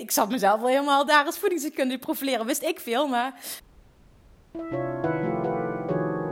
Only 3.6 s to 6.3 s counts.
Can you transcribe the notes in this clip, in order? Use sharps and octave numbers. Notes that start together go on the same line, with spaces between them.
E4 E5
C3 D4 F4 C#5
D#3 D#4 E4 B4 E5 F#5
F3 A3 F4 G4
F4 G4 A4 B4 F#5
D#3 F3 D4 F#4 G#4 C#5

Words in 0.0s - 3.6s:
Ik zat mezelf wel helemaal daar als voedingsdeskundige profileren. Wist ik veel, maar